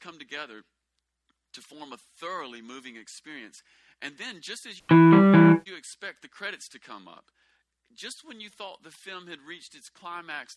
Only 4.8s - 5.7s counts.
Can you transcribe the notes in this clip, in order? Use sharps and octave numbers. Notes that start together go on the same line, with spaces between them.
E3
G3
E3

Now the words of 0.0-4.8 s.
come together to form a thoroughly moving experience. And then, just as